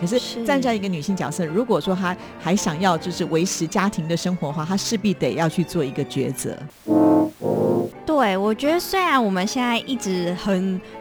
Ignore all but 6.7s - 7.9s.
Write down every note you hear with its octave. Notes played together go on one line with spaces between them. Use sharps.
F2 A2 D3 F3 A3 D#4
G#1 F2 A#2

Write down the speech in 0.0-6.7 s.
可是是站在一个女性角色，如果说她还想要就是维持家庭的生活的话，她势必得要去做一个抉择。